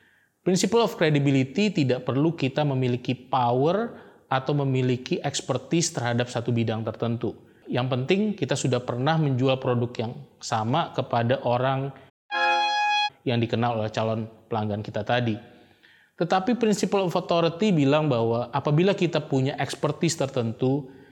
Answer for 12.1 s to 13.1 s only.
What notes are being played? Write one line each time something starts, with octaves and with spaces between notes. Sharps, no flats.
C4 F4 G#5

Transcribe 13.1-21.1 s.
yang dikenal oleh calon pelanggan kita tadi. Tetapi principle of authority bilang bahwa apabila kita punya expertise tertentu,